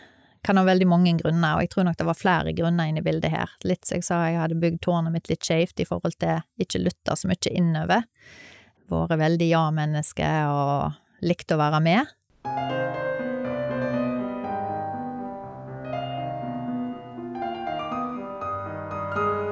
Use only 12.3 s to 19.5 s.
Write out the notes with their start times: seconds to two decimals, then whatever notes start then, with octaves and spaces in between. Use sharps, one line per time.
12.45 C3 G#5
12.57 F5
12.69 D#3 C5
12.94 D4 C5
13.19 B3
13.44 C2 D5
13.69 B2 C5
13.82 D5
13.94 B3 D#5
14.19 G3
14.43 G#2 G5
14.68 D#3
14.93 B3
15.19 G3
15.43 C2
15.68 C3
15.85 D#5
15.93 C2 F5
16.17 D#3
16.42 B2
16.68 B3
16.92 B2
17.17 F4
17.35 G5
17.42 D#2 F5
17.55 G5
17.67 D#3 F5
17.79 D6
17.91 B3 D#6
18.17 G3
18.41 G2 D#6
18.66 D#3
18.91 G2 D#6
19.12 F6
19.15 G#3 D#6